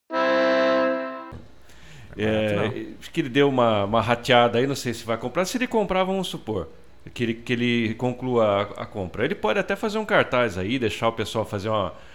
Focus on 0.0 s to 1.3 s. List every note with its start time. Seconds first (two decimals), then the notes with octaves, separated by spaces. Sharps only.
0.13 C4 E4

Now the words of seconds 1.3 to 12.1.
É. É, acho que ele deu uma, uma rateada aí, não sei se vai comprar. Se ele comprar, vamos supor que ele, que ele conclua a, a compra. Ele pode até fazer um cartaz aí, deixar o pessoal fazer uma.